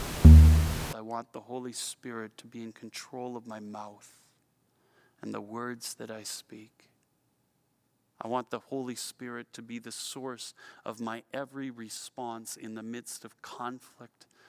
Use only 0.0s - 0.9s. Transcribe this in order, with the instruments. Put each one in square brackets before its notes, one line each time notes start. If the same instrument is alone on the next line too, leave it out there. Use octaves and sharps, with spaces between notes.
[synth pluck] D#2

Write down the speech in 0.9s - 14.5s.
I want the Holy Spirit to be in control of my mouth and the words that I speak. I want the Holy Spirit to be the source of my every response in the midst of conflict